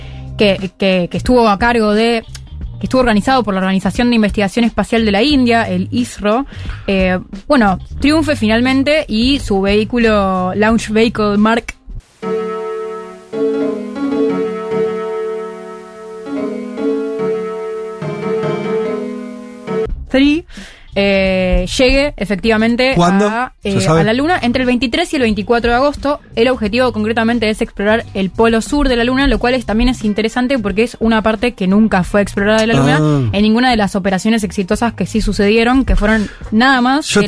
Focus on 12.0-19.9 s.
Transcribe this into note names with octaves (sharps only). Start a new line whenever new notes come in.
F#3 A3
A3 C#4
C#4
G#3 B3
C#4
B3
A3 C#4
F#3 A3
F#3 A3
C#4
G#3 B3
A3 C#4
F#3 A3
F3 G#3
F#3 A3
F3 G#3
F#3 A3
G#3 B3
F#3 A3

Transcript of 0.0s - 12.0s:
que, que- que estuvo a cargo de que estuvo organizado por la Organización de Investigación Espacial de la India, el ISRO, eh, bueno, triunfe finalmente y su vehículo Launch Vehicle Mark